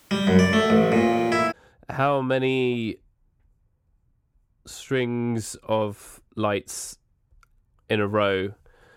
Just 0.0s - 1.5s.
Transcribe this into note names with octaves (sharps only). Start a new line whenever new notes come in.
G3
F#2
D5
A3
A1
A#2
E4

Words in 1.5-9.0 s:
how many strings of lights in a row